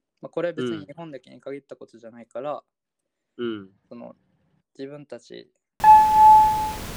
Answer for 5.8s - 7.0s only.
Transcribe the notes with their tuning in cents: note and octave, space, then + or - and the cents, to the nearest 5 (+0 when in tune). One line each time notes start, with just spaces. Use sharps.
A5 -35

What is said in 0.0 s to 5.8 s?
まあ、これは別に日本だけに限ったことじゃないから、うん。その自分たち